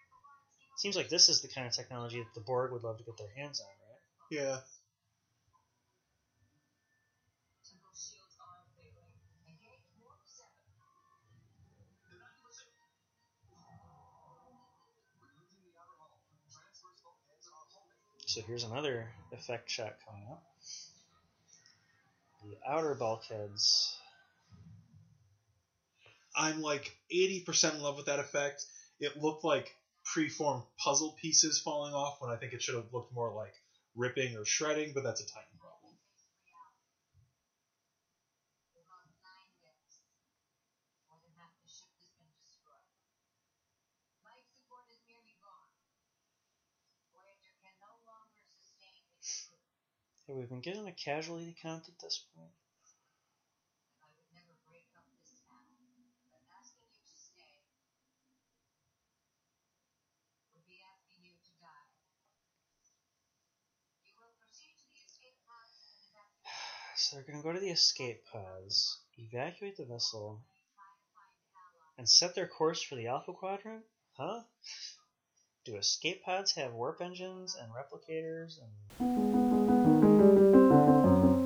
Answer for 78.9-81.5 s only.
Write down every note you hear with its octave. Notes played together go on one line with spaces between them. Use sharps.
B3
G#3
B3
G#3
B3
D#3
G#3
G3
G3
C4
D3
C4
F#2
C4